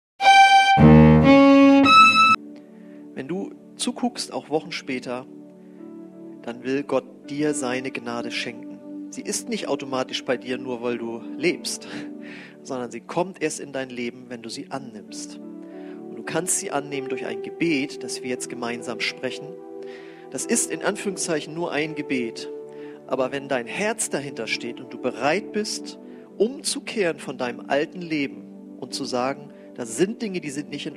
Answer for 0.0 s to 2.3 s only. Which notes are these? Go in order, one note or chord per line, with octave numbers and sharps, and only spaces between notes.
G5
D#2
C#4
E6